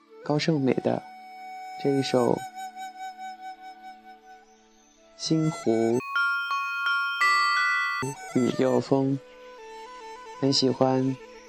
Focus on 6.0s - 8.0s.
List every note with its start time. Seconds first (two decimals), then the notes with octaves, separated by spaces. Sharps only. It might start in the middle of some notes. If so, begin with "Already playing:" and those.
Already playing: C#6
6.16 F6
6.51 C#6
6.86 F6
7.21 D6 B6
7.57 F#6